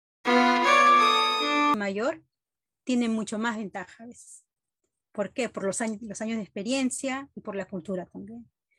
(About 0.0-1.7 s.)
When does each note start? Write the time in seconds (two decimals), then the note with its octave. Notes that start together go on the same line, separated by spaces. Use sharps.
0.25 B3 F4
0.64 C#5 D5
0.96 A4 D#6
1.41 D4